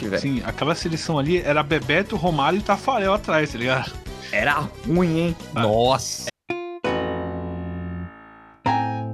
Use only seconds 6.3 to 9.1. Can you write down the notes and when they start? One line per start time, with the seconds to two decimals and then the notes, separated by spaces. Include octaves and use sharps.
6.50 F4
6.84 A1 F2 F#4 B4
8.66 A2 C4 G5 G#5 A#5